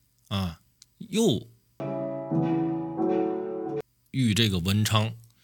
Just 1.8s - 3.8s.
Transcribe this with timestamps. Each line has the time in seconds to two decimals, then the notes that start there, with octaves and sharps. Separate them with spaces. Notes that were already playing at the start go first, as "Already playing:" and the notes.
Already playing: C#3 G3 C#4 E4
2.30 E2 C#3 E3 B3
2.97 A2 F#3 A3
3.65 D3